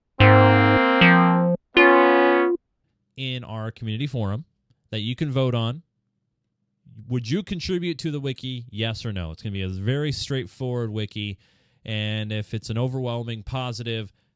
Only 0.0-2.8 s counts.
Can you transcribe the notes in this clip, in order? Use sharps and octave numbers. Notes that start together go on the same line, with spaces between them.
G#2 A#3 C4
F3
B3 C#4 F4